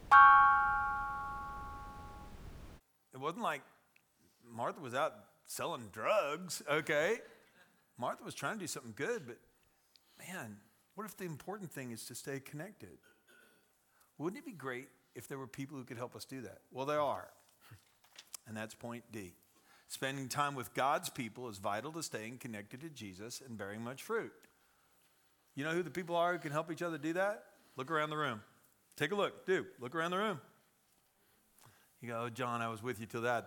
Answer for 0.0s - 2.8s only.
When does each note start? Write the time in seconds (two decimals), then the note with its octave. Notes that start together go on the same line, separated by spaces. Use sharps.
0.12 G#5 C#6 E6 F6 G6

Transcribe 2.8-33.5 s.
it wasn't like Martha was out selling drugs, okay? Martha was trying to do something good, but man, what if the important thing is to stay connected? Wouldn't it be great if there were people who could help us do that? Well, there are. And that's point D. Spending time with God's people is vital to staying connected to Jesus and bearing much fruit. You know who the people are who can help each other do that? Look around the room. Take a look. Do. Look around the room. You go, oh, John, I was with you till that.